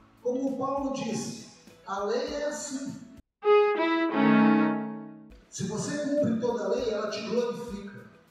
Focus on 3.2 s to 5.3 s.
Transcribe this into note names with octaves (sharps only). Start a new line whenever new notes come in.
G#4
E4
D#3 A3 C#4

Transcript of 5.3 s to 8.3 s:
Se você cumpre toda a lei, ela te glorifica.